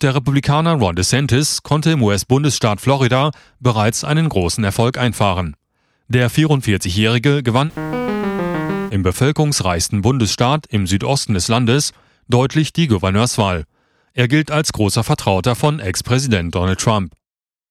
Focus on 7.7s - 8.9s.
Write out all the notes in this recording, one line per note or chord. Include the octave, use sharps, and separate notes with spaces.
D#3
B3
G#3
G3
F3
D#3
G3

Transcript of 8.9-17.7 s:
im bevölkerungsreichsten Bundesstaat im Südosten des Landes deutlich die Gouverneurswahl. Er gilt als großer Vertrauter von Ex-Präsident Donald Trump.